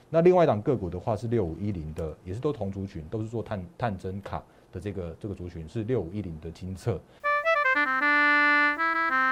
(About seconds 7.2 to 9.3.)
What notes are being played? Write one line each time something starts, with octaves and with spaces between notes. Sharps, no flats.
D5
E5
D5
C5
D4
C4
D4
E4
E4
C4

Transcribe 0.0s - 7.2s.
那另外一档个股的话是六五一零的，也是都同族群，都是做探探针卡的这个这个族群是六五一零的金策。